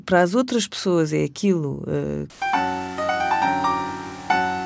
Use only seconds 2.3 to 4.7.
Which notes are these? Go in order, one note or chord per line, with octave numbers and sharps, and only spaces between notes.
G5
F#2 F#3 F#5 A5
D#5
F#5
G5
A5
F#2 D3 F#3 G5 A#5
A#5 D6
F#2 F#3 F#5 A5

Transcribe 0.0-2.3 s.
para as outras pessoas é aquilo eh,